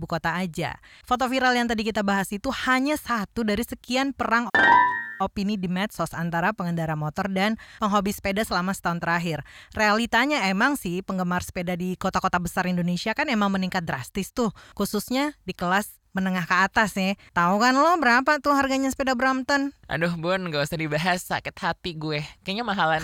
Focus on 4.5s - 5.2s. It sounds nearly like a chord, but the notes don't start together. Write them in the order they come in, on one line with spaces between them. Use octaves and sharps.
A6 G6 A#6 A#5 B5